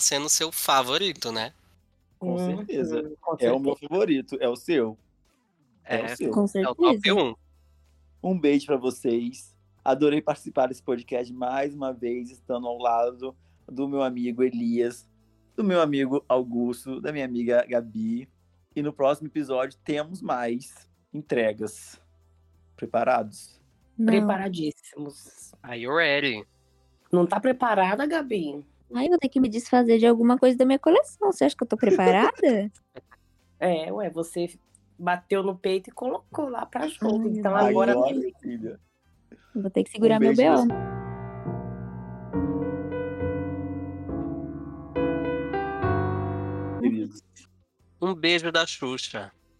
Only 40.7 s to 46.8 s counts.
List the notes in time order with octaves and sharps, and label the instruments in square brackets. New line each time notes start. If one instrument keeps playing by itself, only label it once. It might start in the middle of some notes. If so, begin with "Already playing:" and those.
Already playing: [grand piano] B1 A#2 G4
B1 A#2
F#1 F#2 D3 A#4
B4
B4
F#1 F#2 D3 B4
D2 C#3 E3
D2 C#3 E3 B4
B4
G4
G1 G2 D3 F#4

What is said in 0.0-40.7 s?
sendo seu favorito, né? Com Uhum, certeza. com É o meu favorito, é o seu. É, É, o seu. Com é o certeza. top 1. Um beijo pra vocês. Adorei participar desse podcast mais uma vez, estando ao lado do meu amigo Elias, do meu amigo Augusto, da minha amiga Gabi. E no próximo episódio temos mais entregas. Preparados? Não. Preparadíssimos. Are you ready? Não tá preparada, Gabi? Ai, eu vou ter que me desfazer de alguma coisa da minha coleção. Você acha que eu tô preparada? É, ué, você bateu no peito e colocou lá pra jogo. Ai, então Ai, agora filha. vou ter que segurar um meu beijo, B.O., né?